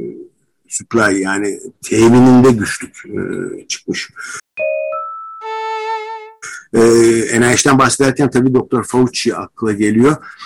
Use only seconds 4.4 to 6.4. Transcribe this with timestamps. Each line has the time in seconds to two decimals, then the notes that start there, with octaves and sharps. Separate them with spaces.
4.57 C#5 D#5 D#7
4.92 E6
5.43 A4